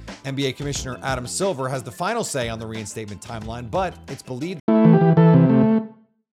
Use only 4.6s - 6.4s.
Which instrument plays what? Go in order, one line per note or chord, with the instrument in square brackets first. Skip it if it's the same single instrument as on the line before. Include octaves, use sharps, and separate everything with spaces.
[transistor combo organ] A3 E4
E3
G4
E3
E3 A4
C3
A3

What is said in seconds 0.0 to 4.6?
NBA Commissioner Adam Silver has the final say on the reinstatement timeline, but it's believed